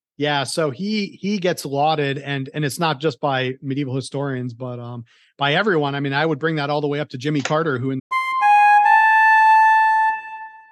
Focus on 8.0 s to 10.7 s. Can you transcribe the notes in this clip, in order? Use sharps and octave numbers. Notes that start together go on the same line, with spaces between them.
C6
G#5
A5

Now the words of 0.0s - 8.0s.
Yeah, so he he gets lauded, and and it's not just by medieval historians, but um by everyone. I mean, I would bring that all the way up to Jimmy Carter, who in